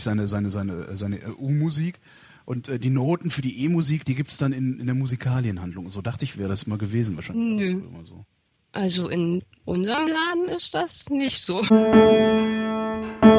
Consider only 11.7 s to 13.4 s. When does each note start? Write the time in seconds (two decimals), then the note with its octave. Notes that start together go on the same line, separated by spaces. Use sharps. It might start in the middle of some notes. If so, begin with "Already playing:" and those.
Already playing: A3
11.93 A3
13.22 A3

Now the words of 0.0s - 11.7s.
seine seine seine äh, seine U-Musik und äh, die Noten für die E-Musik, die gibt's dann in, in der Musikalienhandlung. So dachte ich, wäre das immer gewesen wahrscheinlich. Nö. Immer so. Also in unserem Laden ist das nicht so.